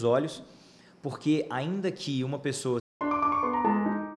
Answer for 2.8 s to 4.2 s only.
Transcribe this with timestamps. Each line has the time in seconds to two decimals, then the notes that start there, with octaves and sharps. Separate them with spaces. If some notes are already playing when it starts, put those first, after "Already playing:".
3.01 D4 C6
3.11 D6
3.22 D4 D6
3.32 C#6
3.43 B3 C6
3.53 A#5
3.64 G#3 A5
3.86 D#4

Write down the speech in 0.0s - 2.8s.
olhos, porque ainda que uma pessoa